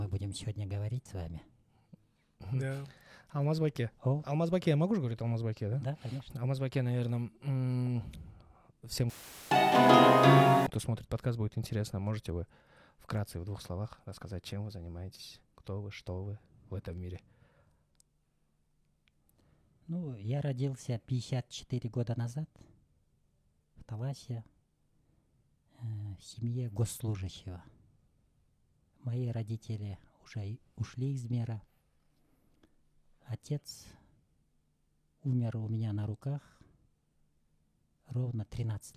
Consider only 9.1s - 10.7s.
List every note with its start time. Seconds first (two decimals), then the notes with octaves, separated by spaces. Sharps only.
9.51 G3 D#5 F#5 A5
9.72 C3 G#3 B3 D4
9.89 F4 G#4 A#4 D#5 A5
10.23 C#3 F#3 G3 F4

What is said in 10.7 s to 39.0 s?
кто смотрит подкаст, будет интересно. Можете вы вкратце в двух словах рассказать, чем вы занимаетесь, кто вы, что вы в этом мире? Ну, я родился 54 года назад в Таласе, э, в семье госслужащего. Мои родители уже ушли из мира. Отец умер у меня на руках ровно 13